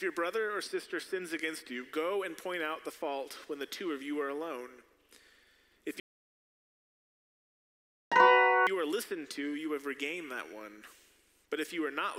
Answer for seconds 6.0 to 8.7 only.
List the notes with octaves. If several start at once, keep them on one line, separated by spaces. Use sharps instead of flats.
F#4 B4 A#5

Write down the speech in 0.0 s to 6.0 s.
your brother or sister sins against you, go and point out the fault when the two of you are alone. If